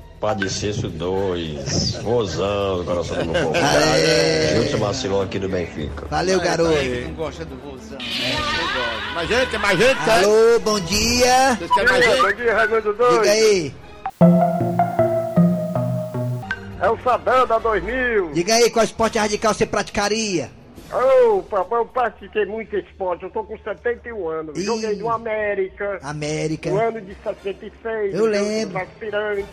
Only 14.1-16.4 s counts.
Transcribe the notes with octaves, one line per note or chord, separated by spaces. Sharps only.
F3 E5
F5
A#2
F5
A#2 E5
F3 D#5
B2 D#5
B2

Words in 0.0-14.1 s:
Padecêncio 2, Rosão, do coração do meu povo. Júlio Marcilão aqui do Benfica. Valeu, garoto. Não gosta do vozão, né? Mais gente, mais gente? Alô, bom dia. Gente? dia, Raimundo Doido. Diga aí.